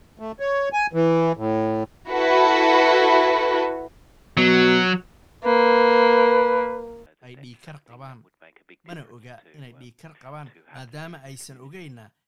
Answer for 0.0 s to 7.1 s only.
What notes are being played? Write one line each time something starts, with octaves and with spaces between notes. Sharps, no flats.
A3
C#5
G#5
E3
A2
E4 F#4 A4 B4
B2 F#3
A#3 B4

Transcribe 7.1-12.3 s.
ay dhiikar qabaan. mana oga inay dhiikar qabaan maadaama aysan ogeyna